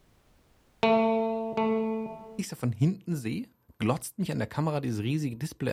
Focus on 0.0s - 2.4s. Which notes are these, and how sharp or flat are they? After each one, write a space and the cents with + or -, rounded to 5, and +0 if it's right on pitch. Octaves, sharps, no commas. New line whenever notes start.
A3 +30
A3 +10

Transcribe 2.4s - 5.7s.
ich sie von hinten sehe, glotzt mich an der Kamera dieses riesige Display